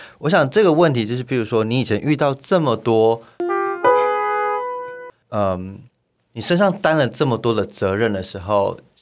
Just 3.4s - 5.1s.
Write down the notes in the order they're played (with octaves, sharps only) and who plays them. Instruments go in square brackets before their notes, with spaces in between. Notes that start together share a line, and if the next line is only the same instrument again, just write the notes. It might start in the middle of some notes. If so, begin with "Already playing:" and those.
Already playing: [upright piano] F4
[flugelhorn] G4
[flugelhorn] G#4 [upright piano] B4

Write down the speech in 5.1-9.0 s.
嗯，你身上担了这么多的责任的时候，